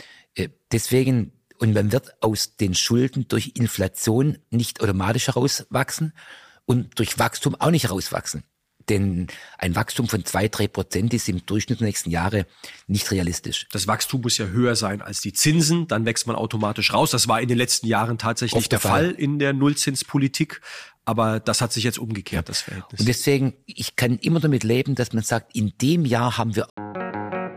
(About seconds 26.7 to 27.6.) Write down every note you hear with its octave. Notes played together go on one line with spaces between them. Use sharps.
G#2
F#3
A#3
G#2
F#3 A#3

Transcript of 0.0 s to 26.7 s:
äh, deswegen, und man wird aus den Schulden durch Inflation nicht automatisch herauswachsen und durch Wachstum auch nicht herauswachsen. Denn ein Wachstum von zwei, drei Prozent ist im Durchschnitt der nächsten Jahre nicht realistisch. Das Wachstum muss ja höher sein als die Zinsen, dann wächst man automatisch raus. Das war in den letzten Jahren tatsächlich der, der Fall. Fall in der Nullzinspolitik. Aber das hat sich jetzt umgekehrt, das Verhältnis. Und deswegen, ich kann immer damit leben, dass man sagt, in dem Jahr haben wir